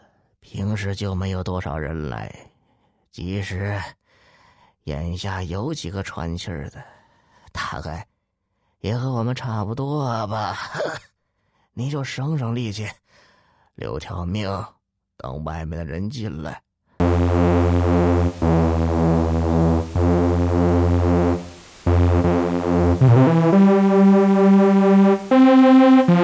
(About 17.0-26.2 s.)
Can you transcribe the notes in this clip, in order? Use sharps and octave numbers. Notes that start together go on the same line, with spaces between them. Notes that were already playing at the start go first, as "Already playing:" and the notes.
Already playing: F2
E2
F2
F2
F2
C3
A#2
C3
E3
G3
C4
F3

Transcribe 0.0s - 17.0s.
平时就没有多少人来，即使眼下有几个喘气儿的，大概也和我们差不多吧。你就省省力气，留条命。”等外面的人进来，